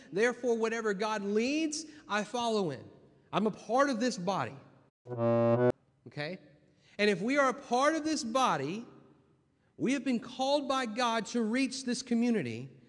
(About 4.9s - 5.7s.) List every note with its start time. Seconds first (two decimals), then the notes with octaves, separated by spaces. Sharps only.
5.08 B2
5.13 A#2
5.52 B2